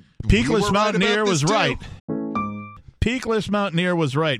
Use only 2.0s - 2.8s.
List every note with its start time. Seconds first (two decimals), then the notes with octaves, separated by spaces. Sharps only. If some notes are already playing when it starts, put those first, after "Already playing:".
2.08 E3 A3 C#4
2.35 G#2 D6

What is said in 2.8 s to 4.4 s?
Peakless Mountaineer was right.